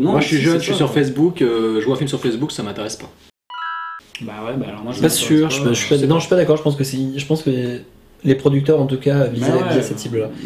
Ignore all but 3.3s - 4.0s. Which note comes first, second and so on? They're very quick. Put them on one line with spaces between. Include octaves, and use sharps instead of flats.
B5 F6 E6 G#6 G6